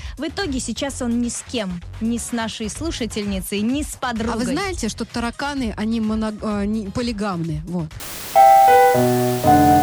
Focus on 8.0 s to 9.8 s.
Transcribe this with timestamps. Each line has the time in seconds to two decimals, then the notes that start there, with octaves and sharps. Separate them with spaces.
8.36 E5 G5
8.68 B4
8.94 B2 D#5
9.44 F1 D3 D#5 F#5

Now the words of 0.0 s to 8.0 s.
В итоге сейчас он ни с кем, ни с нашей слушательницей, ни с подругой. А вы знаете, что тараканы, они моно- э, не- полигамны, вот.